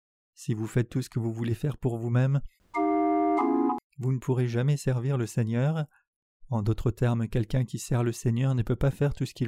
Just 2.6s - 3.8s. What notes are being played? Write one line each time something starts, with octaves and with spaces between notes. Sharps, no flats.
D#4 G4 F5
B3 C#4 E4 F4 G#4